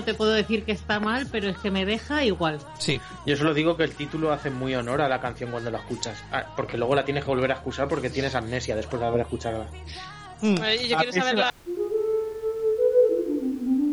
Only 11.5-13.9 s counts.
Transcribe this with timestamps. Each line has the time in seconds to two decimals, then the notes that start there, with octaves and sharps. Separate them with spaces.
11.66 F4
11.78 G#4
11.91 A4
12.77 B4
12.91 B4
13.02 A4
13.10 E4
13.15 F4
13.27 D4
13.40 C4
13.52 B3
13.65 C4
13.77 D4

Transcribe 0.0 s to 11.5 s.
te puedo decir que está mal, pero es que me deja igual. Sí. Yo solo digo que el título hace muy honor a la canción cuando la escuchas. Ah, Porque luego la tienes que volver a escuchar porque tienes amnesia después de haber escuchado. Yo A quiero saber la,